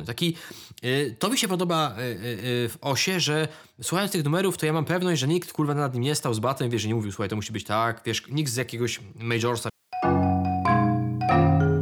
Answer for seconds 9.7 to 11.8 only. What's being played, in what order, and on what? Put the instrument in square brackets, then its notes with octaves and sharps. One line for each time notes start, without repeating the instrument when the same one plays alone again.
[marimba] F#5
F#2 C#3 F#3 C#4 F4 G#5
F#5
F#5
B2 G#3 D#4 F5
F#5
F#2 D#3 A#3 C#4 F4 F5
G#4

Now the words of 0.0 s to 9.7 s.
Taki, y, to mi się podoba y, w osie, że słuchając tych numerów, to ja mam pewność, że nikt kurwa nad nim nie stał z batem, wiesz, że nie mówił, słuchaj, to musi być tak, wiesz, nikt z jakiegoś majorsa,